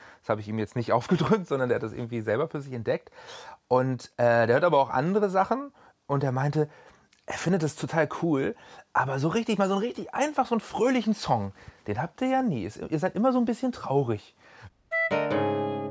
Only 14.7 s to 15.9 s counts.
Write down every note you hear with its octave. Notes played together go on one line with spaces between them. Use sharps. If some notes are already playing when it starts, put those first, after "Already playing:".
E5
D3 A3 A#4 D#5
G#2 C#3 A3 G#4